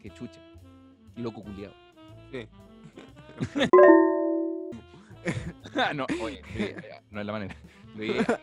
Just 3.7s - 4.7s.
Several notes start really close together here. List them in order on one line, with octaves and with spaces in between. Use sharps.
F#4 D5 E5 E4